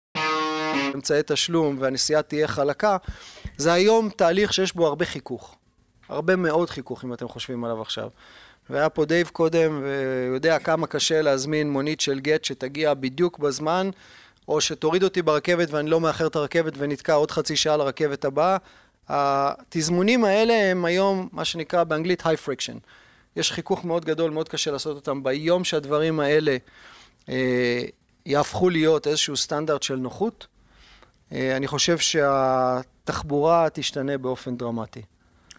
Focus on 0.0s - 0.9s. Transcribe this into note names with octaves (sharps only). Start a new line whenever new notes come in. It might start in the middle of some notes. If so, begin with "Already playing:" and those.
D#3
C#3